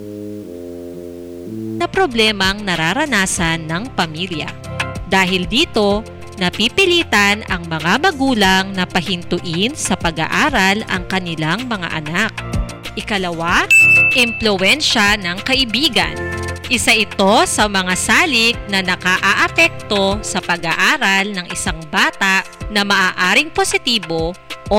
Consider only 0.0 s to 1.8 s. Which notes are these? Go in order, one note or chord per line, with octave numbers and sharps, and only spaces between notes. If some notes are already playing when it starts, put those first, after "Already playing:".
Already playing: G#2
F2
F2
A2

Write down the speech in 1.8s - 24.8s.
na problemang nararanasan ng pamilya. Dahil dito, napipilitan ang mga magulang na pahintuin sa pag-aaral ang kanilang mga anak. Ikalawa, impluensya ng kaibigan. Isa ito sa mga salik na nakaaapekto sa pag-aaral ng isang bata na maaaring positibo o